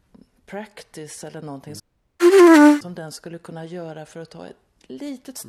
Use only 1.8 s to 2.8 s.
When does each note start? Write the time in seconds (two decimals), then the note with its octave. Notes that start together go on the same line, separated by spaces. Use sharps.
2.21 F4
2.31 G4
2.39 F4
2.47 E4
2.56 D4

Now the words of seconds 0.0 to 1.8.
practice eller någonting mm.